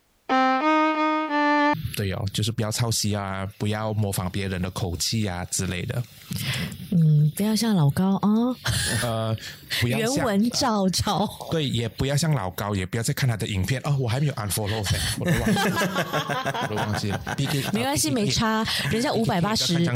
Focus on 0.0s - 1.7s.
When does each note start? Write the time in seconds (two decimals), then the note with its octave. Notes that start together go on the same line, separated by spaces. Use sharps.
0.29 C4
0.63 D#4
0.97 D#4
1.31 D4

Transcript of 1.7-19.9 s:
对哦，就是不要抄袭啊，不要模仿别人的口气啊之类的，嗯，不要像老高啊，哦、呃，不要原文照抄、呃， 对，也不要像老高，也不要再看他的影片。哦，我还没有 unfollow 我都忘记了，我都忘记了。没关系，没差，人家五百八十。